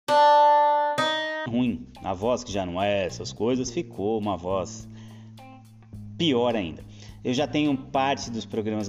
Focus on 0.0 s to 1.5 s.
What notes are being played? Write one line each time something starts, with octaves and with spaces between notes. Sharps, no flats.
D4
D#4